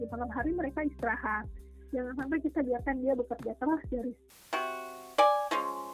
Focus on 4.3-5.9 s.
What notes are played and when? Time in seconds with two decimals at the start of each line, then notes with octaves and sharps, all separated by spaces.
4.53 C3 F#4
5.18 D5 G#5
5.51 F3 G#3 C#4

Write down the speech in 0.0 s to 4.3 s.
Di malam hari mereka istirahat. Jangan sampai kita biarkan dia bekerja keras dari